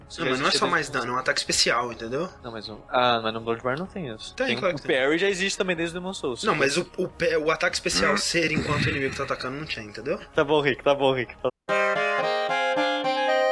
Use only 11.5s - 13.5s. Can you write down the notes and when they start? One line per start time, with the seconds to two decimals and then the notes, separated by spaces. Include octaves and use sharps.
11.69 G3 C5 D#5
11.95 G#3 D5 F5
12.18 C4
12.23 A#3 D#5 G5
12.49 C4 F5 G#5
12.76 D4 F5 G#5
13.04 C4 G5
13.16 G#5
13.28 D#5 G5